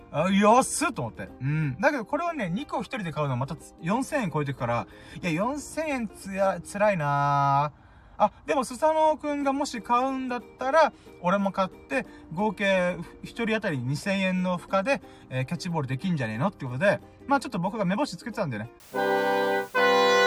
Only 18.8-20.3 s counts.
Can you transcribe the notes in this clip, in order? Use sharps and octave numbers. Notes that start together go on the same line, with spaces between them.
C3 G3 D4 G4 B4
C3 G3 C4 F4 B4